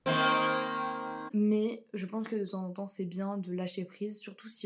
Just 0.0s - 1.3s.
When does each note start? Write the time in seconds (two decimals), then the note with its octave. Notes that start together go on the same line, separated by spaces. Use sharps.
0.06 D#3 A#3 C4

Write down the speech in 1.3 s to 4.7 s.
Mais je pense que de temps en temps, c'est bien de lâcher prise, surtout si